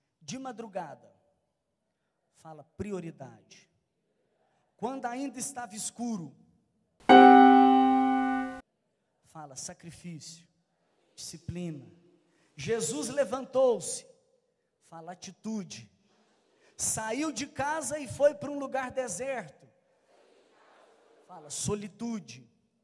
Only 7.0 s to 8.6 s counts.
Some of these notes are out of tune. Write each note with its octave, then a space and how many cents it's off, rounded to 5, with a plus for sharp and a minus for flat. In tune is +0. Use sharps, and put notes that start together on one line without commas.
C4 +0 G4 +15 F#5 +0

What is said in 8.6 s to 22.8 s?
fala sacrifício, disciplina. Jesus levantou-se, fala atitude. Saiu de casa e foi para um lugar deserto. Fala solitude.